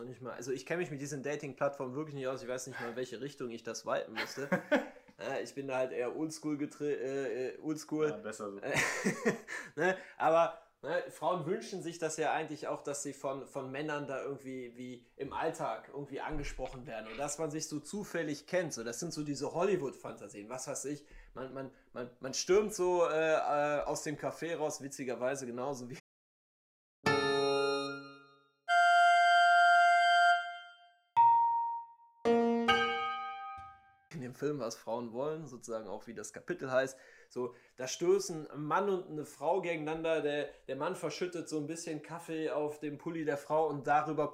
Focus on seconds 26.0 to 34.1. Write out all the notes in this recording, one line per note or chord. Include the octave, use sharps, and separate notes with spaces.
C#3 A4 D#6 F6
F5 G6
A#5
A#3
G5 D#6 G6 C#7 F7 F#7